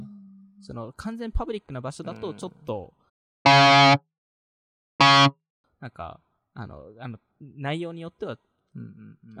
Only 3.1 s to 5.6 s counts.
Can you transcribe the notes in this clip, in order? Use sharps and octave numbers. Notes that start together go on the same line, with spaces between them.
C#3
C#3